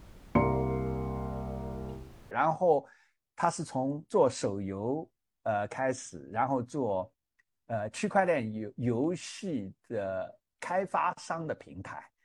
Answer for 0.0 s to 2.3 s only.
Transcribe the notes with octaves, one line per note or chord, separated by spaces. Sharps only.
C2 A#3 D5 A#5 C6 C#7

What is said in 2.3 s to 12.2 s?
然后他是从做手游呃开始，然后做呃区块链游游戏的开发商的平台，